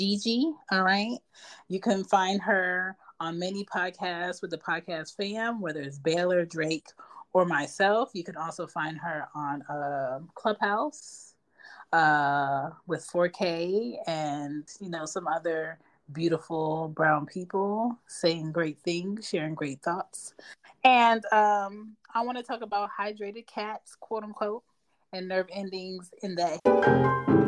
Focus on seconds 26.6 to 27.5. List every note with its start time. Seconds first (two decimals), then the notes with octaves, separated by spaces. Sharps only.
26.65 A#3 G4 G#4 B4 D5
26.82 F1 G4 G#4 A#4 G#5 G6
27.04 C6
27.28 G#1 A2 C#3 E3 G4